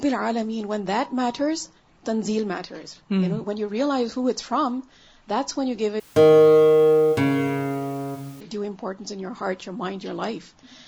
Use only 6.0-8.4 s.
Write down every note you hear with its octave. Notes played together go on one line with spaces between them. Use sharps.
D#3
C#3